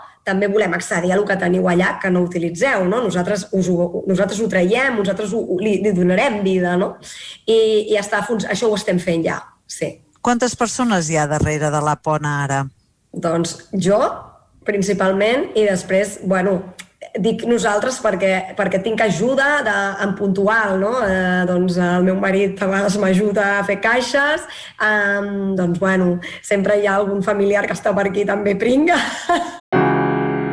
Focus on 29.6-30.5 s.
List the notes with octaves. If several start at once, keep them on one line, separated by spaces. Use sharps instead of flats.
C#2 C#3 E3 F#4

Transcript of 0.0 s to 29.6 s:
també volem accedir a el que teniu allà que no utilitzeu, no? Nosaltres, us ho, nosaltres ho traiem, nosaltres ho, li, li donarem vida, no? I, i està, això ho estem fent ja, sí. Quantes persones hi ha darrere de la Pona ara? Doncs jo, principalment, i després, bueno, dic nosaltres perquè, perquè tinc ajuda de, en puntual, no? Eh, doncs el meu marit a vegades m'ajuda a fer caixes, eh, doncs bueno, sempre hi ha algun familiar que està per aquí també pringa.